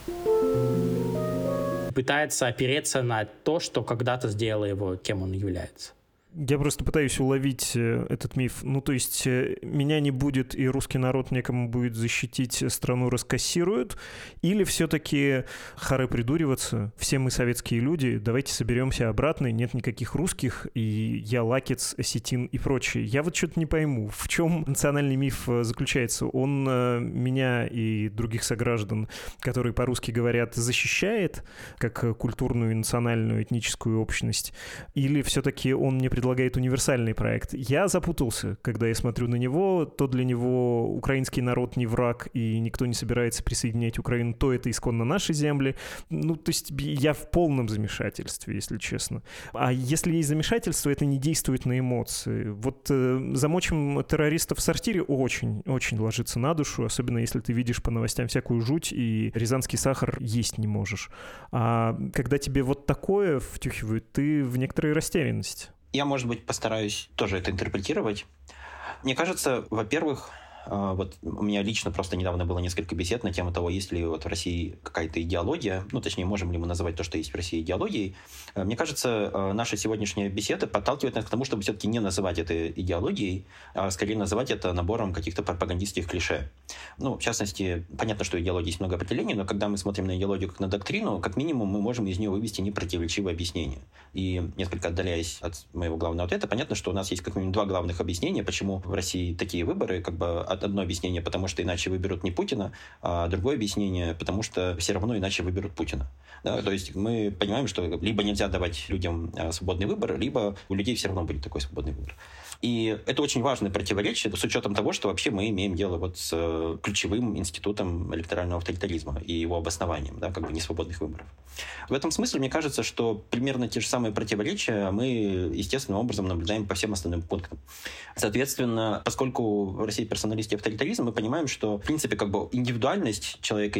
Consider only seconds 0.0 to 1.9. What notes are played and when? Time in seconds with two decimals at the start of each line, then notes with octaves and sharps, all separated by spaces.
0.08 F4
0.26 A4
0.42 C4
0.54 B2
0.74 F3
0.96 A#4
1.15 D#5
1.33 C4
1.45 C#5
1.59 C#5
1.72 F4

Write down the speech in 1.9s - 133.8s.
пытается опереться на то, что когда-то сделало его, кем он является. Я просто пытаюсь уловить э, этот миф. Ну, то есть э, меня не будет, и русский народ некому будет защитить, страну раскассируют, или все-таки хары придуриваться, все мы советские люди, давайте соберемся обратно, нет никаких русских, и я лакец, осетин и прочее. Я вот что-то не пойму, в чем национальный миф э, заключается? Он меня и других сограждан, которые по-русски говорят, защищает, как культурную, национальную, этническую общность, или все-таки он мне предлагает предлагает универсальный проект. Я запутался, когда я смотрю на него. То для него украинский народ не враг, и никто не собирается присоединять Украину, то это исконно наши земли. Ну, то есть я в полном замешательстве, если честно. А если есть замешательство, это не действует на эмоции. Вот э, замочим террористов в сортире очень, очень ложится на душу, особенно если ты видишь по новостям всякую жуть, и рязанский сахар есть не можешь. А когда тебе вот такое втюхивают, ты в некоторой растерянности. Я, может быть, постараюсь тоже это интерпретировать. Мне кажется, во-первых, вот у меня лично просто недавно было несколько бесед на тему того, есть ли вот в России какая-то идеология, ну, точнее, можем ли мы называть то, что есть в России идеологией. А, мне кажется, а, наша сегодняшняя беседа подталкивает нас к тому, чтобы все-таки не называть это идеологией, а скорее называть это набором каких-то пропагандистских клише. Ну, в частности, понятно, что идеологии есть много определений, но когда мы смотрим на идеологию как на доктрину, как минимум мы можем из нее вывести непротиворечивое объяснение. И несколько отдаляясь от моего главного ответа, понятно, что у нас есть как минимум два главных объяснения, почему в России такие выборы, как бы одно объяснение, потому что иначе выберут не Путина, а другое объяснение, потому что все равно иначе выберут Путина. Да, то есть мы понимаем, что либо нельзя давать людям а, свободный выбор, либо у людей все равно будет такой свободный выбор. И это очень важное противоречие с учетом того, что вообще мы имеем дело вот с э, ключевым институтом электорального авторитаризма и его обоснованием, да, как бы несвободных выборов. В этом смысле мне кажется, что примерно те же самые противоречия мы естественным образом наблюдаем по всем основным пунктам. Соответственно, поскольку в России персоналистский авторитаризм, мы понимаем, что, в принципе, как бы индивидуальность человека